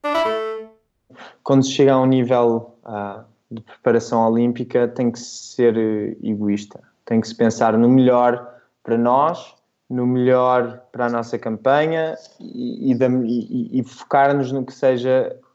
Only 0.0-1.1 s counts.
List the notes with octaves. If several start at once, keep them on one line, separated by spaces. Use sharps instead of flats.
D4
E4
A3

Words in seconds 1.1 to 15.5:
quando se chega a um nível uh, de preparação olímpica tem que ser egoísta, tem que se pensar no melhor para nós, no melhor para a nossa campanha e, e, e, e focar-nos no que seja